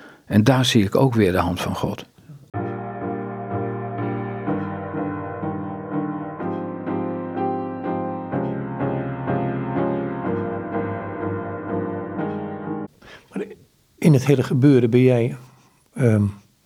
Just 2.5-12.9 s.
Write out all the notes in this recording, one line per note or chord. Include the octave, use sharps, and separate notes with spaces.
A#1 A#2 G3
A#1 A#2 G3
A#1 A#2 G3
A#1 A#2 G3
G1 G2 D#3
G1 G2 D#3
G1 G2 D#3
G1 G2 D#3
G#2 F3 C4 G4
G#2 F3 C4 G4
G#2 F3 C4 G4
G#2 F3 C4 G4
C#2 C3 F3 G#3 C#4
C#2 C3 F3 G#3 C#4
C#2 C3 F3 G#3 C#4
C#2 C3 F3 G#3 C#4
G#1 G2 F3 A#3
G#1 G2 F3 A#3
G#1 G2 F3 A#3
G#1 G2 F3 A#3
G2 D#3 G#3
D#3 G#3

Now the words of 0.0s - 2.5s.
En daar zie ik ook weer de hand van God.